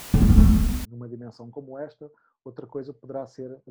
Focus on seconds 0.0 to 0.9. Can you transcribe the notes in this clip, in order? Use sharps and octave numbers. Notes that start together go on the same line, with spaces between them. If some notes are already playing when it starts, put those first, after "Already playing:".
D3
G3
B3
A3
B3